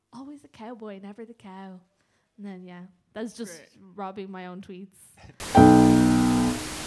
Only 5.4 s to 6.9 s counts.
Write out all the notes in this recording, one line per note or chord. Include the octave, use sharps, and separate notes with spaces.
B1 G5